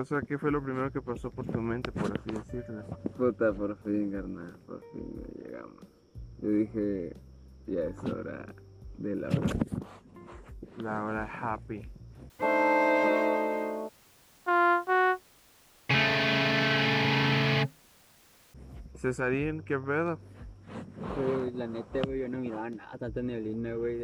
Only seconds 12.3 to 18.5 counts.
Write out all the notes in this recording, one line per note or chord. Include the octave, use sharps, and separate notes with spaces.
A3 D4 D#4 C5 E5
A3 F#4 D#5
F4
F#4
C#3 A3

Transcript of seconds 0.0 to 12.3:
O sea, ¿qué fue lo primero que pasó por tu mente, por así decirlo? Puta, por fin, carnal. Por fin llegamos. Yo dije, ya es hora de la hora. La hora happy.